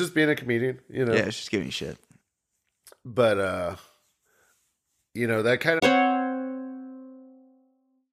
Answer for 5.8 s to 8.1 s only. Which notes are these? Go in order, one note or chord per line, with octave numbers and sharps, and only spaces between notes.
C4 C5 C#5 F#5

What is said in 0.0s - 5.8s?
just being a comedian, you know. yeah, it's just giving shit. But uh you know, that kind